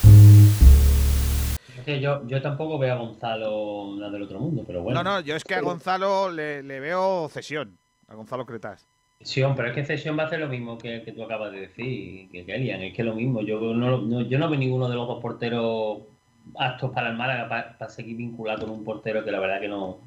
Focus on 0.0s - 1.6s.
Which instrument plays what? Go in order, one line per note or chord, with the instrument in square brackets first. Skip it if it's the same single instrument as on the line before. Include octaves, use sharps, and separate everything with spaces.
[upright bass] G#2 G3
D1 C#2